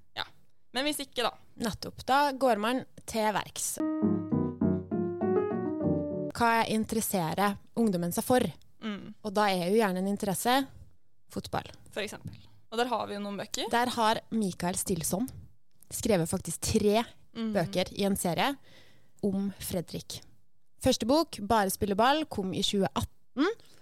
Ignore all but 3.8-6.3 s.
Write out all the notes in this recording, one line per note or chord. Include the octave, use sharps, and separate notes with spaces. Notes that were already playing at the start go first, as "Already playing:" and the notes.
Already playing: D#4
G#2 F3
F#2 D#3 F#3 B3
F#2 D#3 F#3
G#2 F3 F4
G#2 F#3 F#4
G#4
A#2 F#3 F#4
D#4
F2 D#3 F#3 D4
D3 F#3